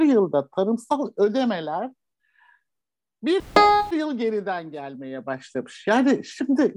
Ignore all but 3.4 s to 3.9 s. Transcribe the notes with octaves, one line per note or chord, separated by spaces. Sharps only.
G#4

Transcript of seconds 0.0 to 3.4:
yılda tarımsal ödemeler bir